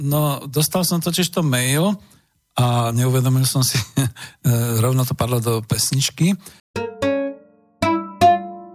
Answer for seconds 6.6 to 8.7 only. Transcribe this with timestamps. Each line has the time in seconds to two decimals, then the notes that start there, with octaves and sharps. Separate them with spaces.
6.76 A#3
7.02 C#4
7.82 E4
8.21 F4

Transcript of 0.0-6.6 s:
No, dostal som totiž to mail a neuvedomil som si, rovno to padlo do pesničky,